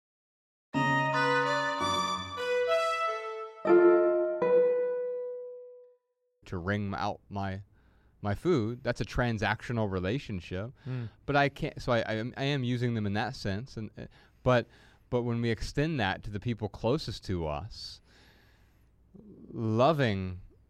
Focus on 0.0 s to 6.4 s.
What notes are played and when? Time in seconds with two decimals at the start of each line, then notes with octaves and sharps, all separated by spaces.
0.74 C#3 C#4 D#5 A#5 F7
1.13 B4 C6 D#6 A6
1.45 D5
1.80 F#2 D6
2.37 B4
2.68 E5
3.06 A4
3.65 F4 A4 D#5
4.42 B4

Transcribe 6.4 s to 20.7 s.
to ring out my my food. That's a transactional relationship. Mm. but i can't so i i am, I am using them in that sense. And uh, but but when we extend that to the people closest to us loving